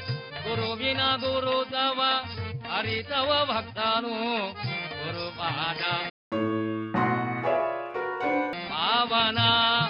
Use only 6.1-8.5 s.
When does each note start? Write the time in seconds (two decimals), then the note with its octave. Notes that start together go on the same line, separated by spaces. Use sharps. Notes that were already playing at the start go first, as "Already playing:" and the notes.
6.32 A2 C#5
6.94 A1 B2 F#4 F#5 C6
7.43 F4 G#4 B4 C#5 D5 E5
7.94 F#4 A#4 B4
8.20 D4 B4 C5 F#5